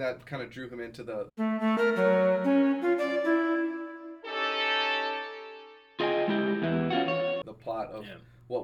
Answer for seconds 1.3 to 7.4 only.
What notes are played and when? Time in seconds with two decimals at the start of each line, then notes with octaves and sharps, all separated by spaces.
1.38 A3
1.60 A3
1.78 A#4
1.96 F#3
2.44 C#4
2.82 F4
2.98 D5
3.24 E4
4.25 C#4 D#4 G4 A4
6.00 F4 G#4 D#5 E5 G5 G#5
6.28 G#3 E4 G4
6.62 E2 E3
6.90 C#4 F4 F#4
7.08 C#5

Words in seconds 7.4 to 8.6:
the plot of Yeah. what